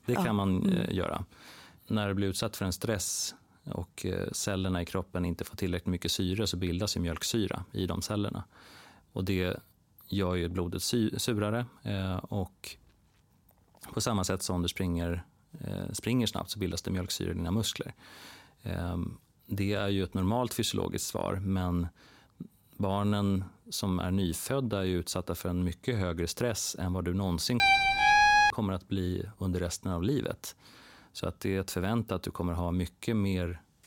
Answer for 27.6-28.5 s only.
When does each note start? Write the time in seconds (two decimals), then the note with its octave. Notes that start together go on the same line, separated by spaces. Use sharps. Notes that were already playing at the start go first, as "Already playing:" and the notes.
Already playing: G5
27.99 G#5